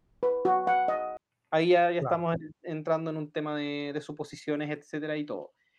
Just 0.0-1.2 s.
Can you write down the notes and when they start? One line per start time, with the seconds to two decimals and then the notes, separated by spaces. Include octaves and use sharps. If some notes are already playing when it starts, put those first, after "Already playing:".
0.23 B4
0.45 F#4
0.67 F#5
0.88 D#5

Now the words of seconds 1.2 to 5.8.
Ahí ya, estamos entrando en un tema de, suposiciones, etcétera y todo.